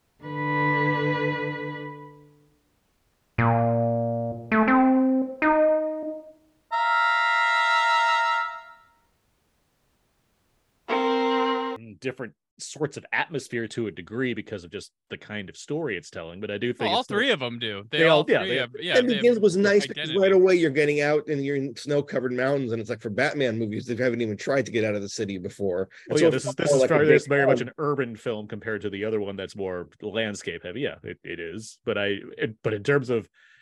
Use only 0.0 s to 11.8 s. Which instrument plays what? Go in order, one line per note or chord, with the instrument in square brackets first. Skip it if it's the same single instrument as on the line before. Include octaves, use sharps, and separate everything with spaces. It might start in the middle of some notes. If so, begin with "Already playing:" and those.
[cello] D3 B4
[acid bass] A#2
A3
C4
D#4
[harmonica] E5 F5 A#5
[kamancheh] C4 A#4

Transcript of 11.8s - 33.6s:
different sorts of atmosphere to a degree because of just the kind of story it's telling. But I do think Well, all it's still- three of them do. They, They all- all, yeah, they- have. Yeah, and Begins was nice because right away you're getting out and you're in snow covered mountains, and it's like for Batman movies they haven't even tried to get out of the city before. Well, so yeah, this is this is like a very, this is big very much an urban film compared to the other one that's more landscape heavy. Yeah, it, it is. But I it, but in terms of